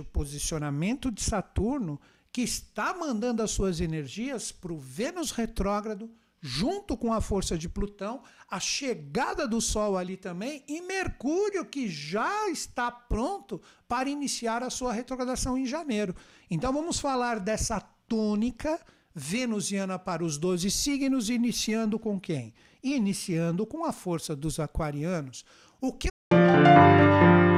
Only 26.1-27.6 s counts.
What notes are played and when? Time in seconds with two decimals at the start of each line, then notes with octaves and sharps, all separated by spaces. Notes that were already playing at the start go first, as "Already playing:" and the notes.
26.31 F3 D5
26.48 G5
26.54 D3
26.65 F5
26.76 G2
26.98 D4
27.21 F3